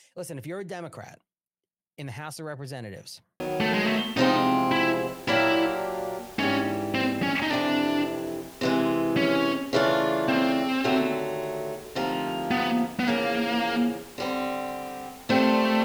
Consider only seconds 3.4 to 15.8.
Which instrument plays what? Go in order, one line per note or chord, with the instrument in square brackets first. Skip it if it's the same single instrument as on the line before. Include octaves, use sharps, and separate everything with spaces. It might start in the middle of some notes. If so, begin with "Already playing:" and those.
Already playing: [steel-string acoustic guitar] D#3 F#3 B3
[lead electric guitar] A3
G#3
A3
[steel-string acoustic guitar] E2 C3 F3 G#3 C4 [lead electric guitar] D#4
[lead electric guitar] E4
[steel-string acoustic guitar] A#2 F#3 A#3 D4 G4 [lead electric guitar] E4
[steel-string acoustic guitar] G#2 E3 G3 [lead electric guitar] C#4
[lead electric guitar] C4
C#4
D#4
[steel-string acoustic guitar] F2 C3 E3 [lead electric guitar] D4
[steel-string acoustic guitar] C3 E3 G#3
[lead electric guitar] C#4
[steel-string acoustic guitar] C#3 E3 A3 D4 F4
[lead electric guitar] C4
[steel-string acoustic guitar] D#2 D3 F#3 A3
D2 C3 F3 A#3 D#4
[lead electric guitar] B3
B3
[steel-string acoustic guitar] E2 C#3 F3 [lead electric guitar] A#3
[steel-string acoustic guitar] D3 G3 C4
[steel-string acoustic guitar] A#2 G3 C4 [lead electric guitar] A3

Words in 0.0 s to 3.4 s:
listen, if you're a Democrat in the House of Representatives